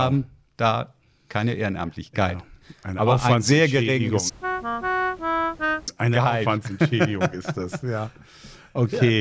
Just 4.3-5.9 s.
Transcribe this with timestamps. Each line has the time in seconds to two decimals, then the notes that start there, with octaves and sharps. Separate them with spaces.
4.43 F#4
4.63 A#3
4.83 F#4
5.21 E4
5.61 D#4